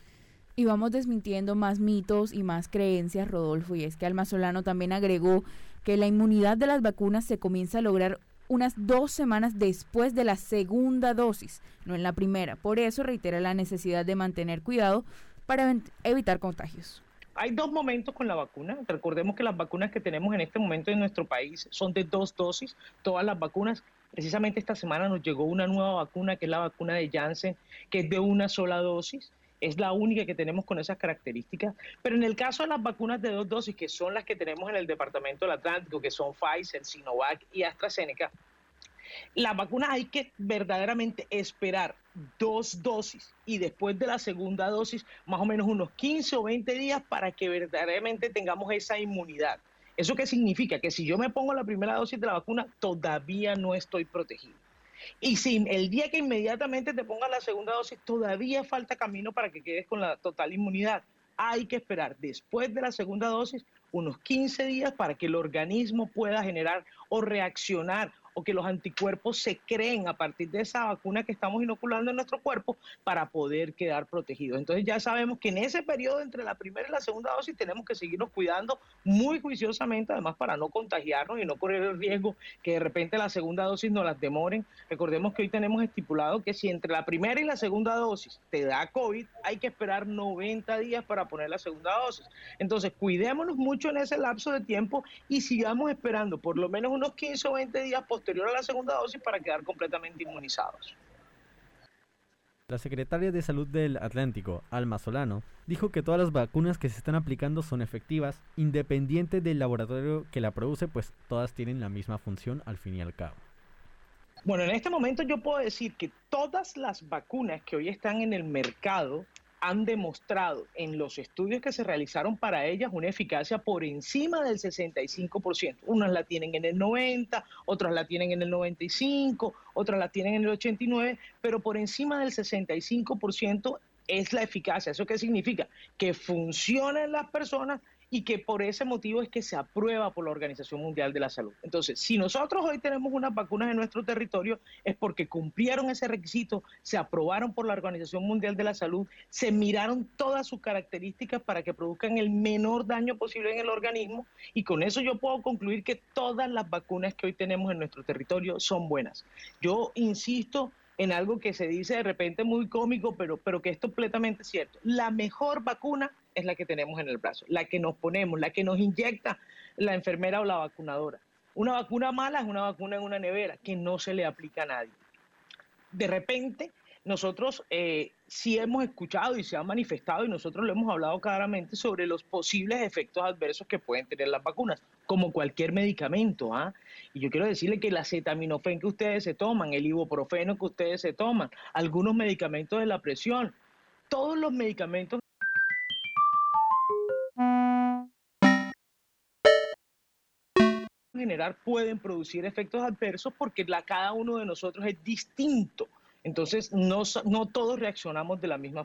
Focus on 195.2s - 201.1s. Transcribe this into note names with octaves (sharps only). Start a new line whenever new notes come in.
G6
G6
B6
G7
D7
D6
D6
A5
C6
G#4
C5
B3
G3 C4 A#6
A4 D5 D#5
A3 F#4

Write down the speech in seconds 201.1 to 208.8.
en general pueden producir efectos adversos porque la, cada uno de nosotros es distinto. Entonces, no, no todos reaccionamos de la misma